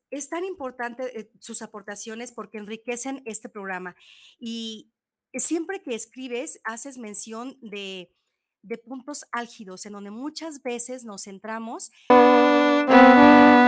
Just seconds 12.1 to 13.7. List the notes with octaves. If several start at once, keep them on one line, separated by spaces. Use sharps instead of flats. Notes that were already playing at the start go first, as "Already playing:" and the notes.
Already playing: B3 D4
B3 C4
D4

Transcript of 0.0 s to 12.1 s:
es tan importante eh, sus aportaciones porque enriquecen este programa. Y siempre que escribes, haces mención de, de puntos álgidos en donde muchas veces nos centramos